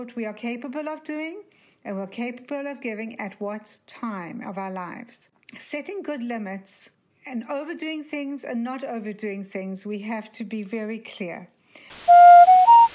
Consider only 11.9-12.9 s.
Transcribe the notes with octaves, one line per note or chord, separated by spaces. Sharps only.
F5
F#5
A#5